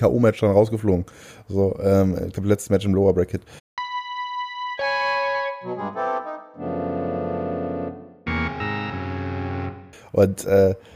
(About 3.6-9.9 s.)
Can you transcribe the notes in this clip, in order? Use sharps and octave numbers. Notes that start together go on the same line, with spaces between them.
B5
C#5 G#5 B5
B2 F#3
G2 G3 G#3 G#4
B3 C4 E4 G4 A4
D#4
F#2 C#3 F3 A3 B3 D4
E2 C3 A#3 G#4 C#6
G#2 A#5 E6
F#2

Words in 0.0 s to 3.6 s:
K.O.-Match dann rausgeflogen. So, ähm, ich glaube, letztes Match im Lower Bracket.